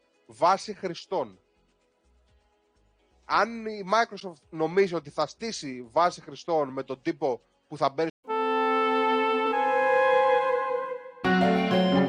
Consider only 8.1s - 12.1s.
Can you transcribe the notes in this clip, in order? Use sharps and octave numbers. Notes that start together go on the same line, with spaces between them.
C4 A4
B4 C5 G#5
F#3 C4 F#4 F#6
A3 D5 F5
G5
F#3 C5 C#5 C6
C#3 G3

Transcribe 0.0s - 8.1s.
βάση χρηστών. Αν η Microsoft νομίζει ότι θα στήσει βάση χρηστών με τον τύπο που θα μπαίνει